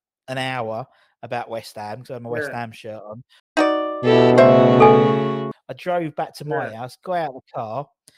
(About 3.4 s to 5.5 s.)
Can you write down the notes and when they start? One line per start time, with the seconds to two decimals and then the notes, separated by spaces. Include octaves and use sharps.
3.57 D#4 F#4 D5
4.04 B2 E4 G4 A4
4.38 C#3 A3 F#4 C5 E5
4.80 A4 G#5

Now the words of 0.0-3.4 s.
an hour about West Ham because I had my yeah. West Ham shirt on.